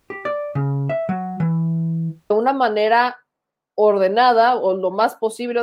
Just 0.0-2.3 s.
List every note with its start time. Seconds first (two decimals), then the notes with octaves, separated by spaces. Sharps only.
0.10 G4
0.25 D5
0.55 C#3
0.89 E5
1.09 F#3
1.40 E3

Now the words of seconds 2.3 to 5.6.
una manera ordenada o lo más posible